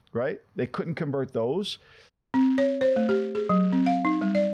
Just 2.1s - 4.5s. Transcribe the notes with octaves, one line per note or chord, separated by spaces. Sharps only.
C4
C#5
C5
A3
G4
G#4
F#3
C4
F5
D#4
G3
D5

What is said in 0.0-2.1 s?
Right? They couldn't convert those.